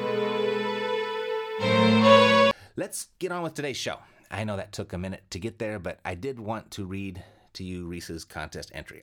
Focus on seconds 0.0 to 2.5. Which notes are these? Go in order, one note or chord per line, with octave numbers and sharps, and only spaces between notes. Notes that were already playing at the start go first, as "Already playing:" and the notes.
Already playing: B2 G#3 A4 B4
A2 F#3 A3 A#4 C5
B4 C#5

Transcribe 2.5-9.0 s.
let's get on with today's show. I know that took a minute to get there, but I did want to read to you Reese's contest entry.